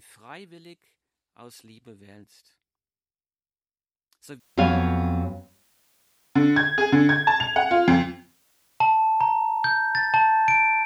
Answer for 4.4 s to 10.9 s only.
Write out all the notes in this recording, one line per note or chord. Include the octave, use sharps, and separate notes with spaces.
F2 F#3 B3 B4 F5 G#5
D3
G#6
G#4
D3
G#6
A5
F7
F#5
F4
F2
A5
A#5
G6
A6
A5
D7